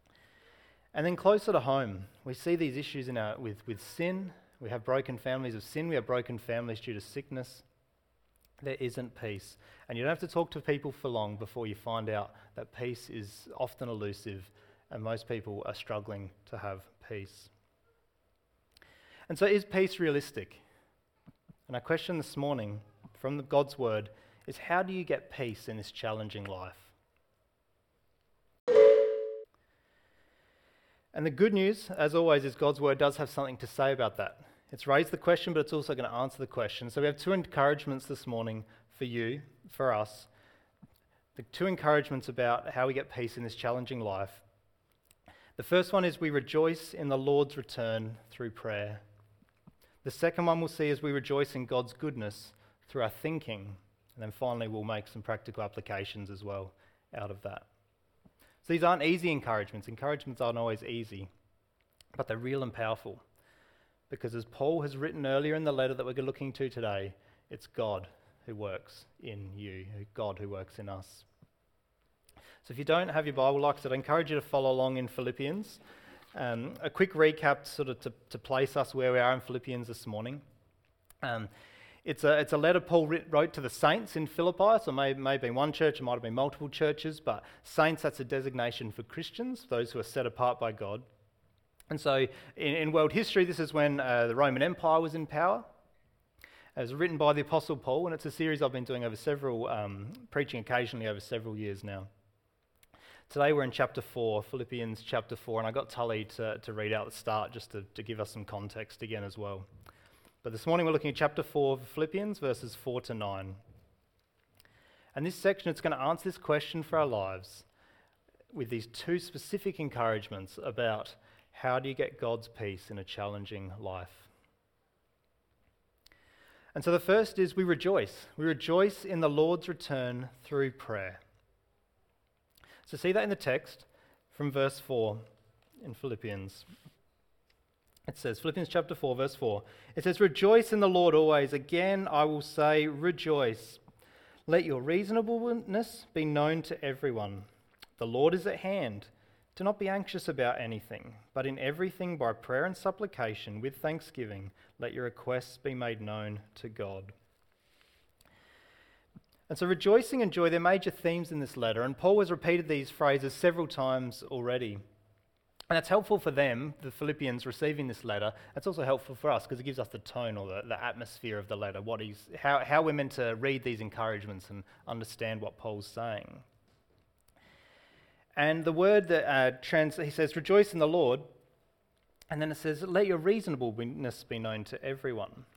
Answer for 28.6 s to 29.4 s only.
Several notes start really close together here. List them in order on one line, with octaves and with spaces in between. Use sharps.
B4 A4 C#5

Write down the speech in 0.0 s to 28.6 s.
And then closer to home, we see these issues in our, with, with sin. We have broken families of sin. We have broken families due to sickness. There isn't peace. And you don't have to talk to people for long before you find out that peace is often elusive, and most people are struggling to have peace. And so, is peace realistic? And our question this morning from God's Word is how do you get peace in this challenging life?